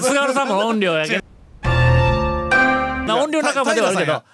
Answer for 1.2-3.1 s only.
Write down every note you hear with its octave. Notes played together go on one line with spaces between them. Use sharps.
E1 F3 C#4 D5 A5 A#5
D2
C4 G4 C5 E5 G5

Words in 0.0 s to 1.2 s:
菅原さんも音量やけど。